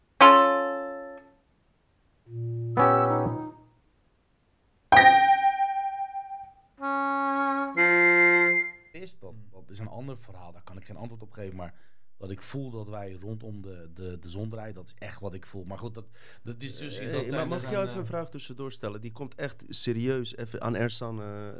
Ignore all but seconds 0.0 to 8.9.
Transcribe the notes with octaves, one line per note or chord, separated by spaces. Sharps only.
C#4 F4 A4
A#2
B3 C#4 G4 E6
D#4
G5 A#6
C#4
F3 C7